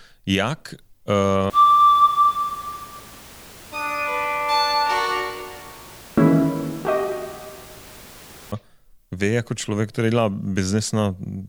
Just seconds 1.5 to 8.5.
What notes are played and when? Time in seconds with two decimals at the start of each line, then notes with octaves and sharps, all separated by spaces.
1.53 D6
3.73 D4 D#6
4.06 B4
4.48 A5
4.87 F#4 A#4
6.17 D#3 E3 G#3 A#3 C#4 E4
6.85 F#4 G4 D#5